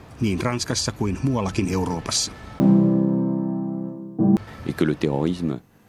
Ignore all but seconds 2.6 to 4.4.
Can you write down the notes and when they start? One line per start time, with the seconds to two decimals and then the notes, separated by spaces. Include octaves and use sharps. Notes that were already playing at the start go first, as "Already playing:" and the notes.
Already playing: C3 E3 G3 C4
4.19 A2 G3